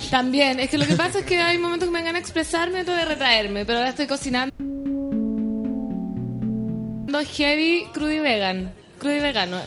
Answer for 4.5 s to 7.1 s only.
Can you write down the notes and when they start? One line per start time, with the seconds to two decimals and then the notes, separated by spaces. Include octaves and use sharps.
4.60 C#4
4.86 C#4
5.12 A3
5.38 A3
5.65 C4
5.90 F#3
6.17 B2
6.42 A3
6.68 E3